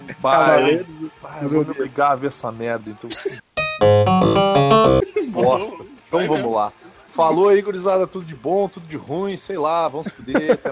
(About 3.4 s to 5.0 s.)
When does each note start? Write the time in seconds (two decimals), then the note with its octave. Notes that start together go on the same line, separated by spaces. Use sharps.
3.57 D#5
3.81 G#2
4.07 F#3
4.22 A1
4.36 G3
4.55 C#3
4.71 A3
4.85 C2